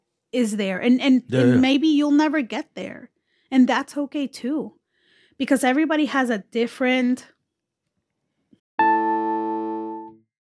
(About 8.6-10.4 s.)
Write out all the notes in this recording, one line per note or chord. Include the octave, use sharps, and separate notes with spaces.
A2 A5